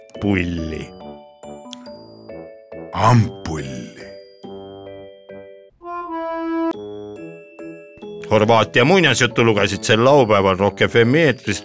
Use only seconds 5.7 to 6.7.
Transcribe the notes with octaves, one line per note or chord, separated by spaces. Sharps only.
F4
E4